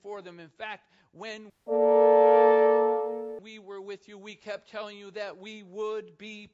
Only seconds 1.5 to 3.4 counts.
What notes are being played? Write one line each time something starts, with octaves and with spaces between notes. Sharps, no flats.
A#3 A4 D5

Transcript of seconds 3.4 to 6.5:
we were with you we kept telling you that we would be